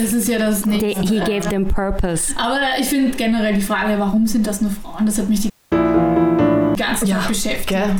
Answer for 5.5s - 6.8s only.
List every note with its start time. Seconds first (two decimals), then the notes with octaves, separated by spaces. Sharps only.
5.72 A#1 E4
5.94 E3 F4
6.16 A#1 E4
6.39 A2 D4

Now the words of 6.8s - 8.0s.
ganze Zeit Ja, beschäftigt. Gell?